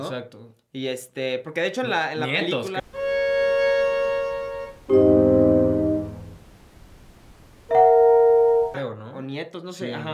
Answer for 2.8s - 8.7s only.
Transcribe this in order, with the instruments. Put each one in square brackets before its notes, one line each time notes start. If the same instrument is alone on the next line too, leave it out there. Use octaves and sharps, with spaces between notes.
[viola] A#4 C#5
[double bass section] E2 G#2 [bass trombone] C4 [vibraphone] D#4 D#5 [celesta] G4
[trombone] A#4 [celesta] E5 F#5